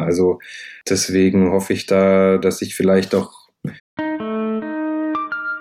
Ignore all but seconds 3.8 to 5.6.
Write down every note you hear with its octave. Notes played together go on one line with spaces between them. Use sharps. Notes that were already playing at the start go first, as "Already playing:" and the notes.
D#4
A3
D#4
D6
F6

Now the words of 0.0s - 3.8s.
Also deswegen hoffe ich da, dass ich vielleicht auch,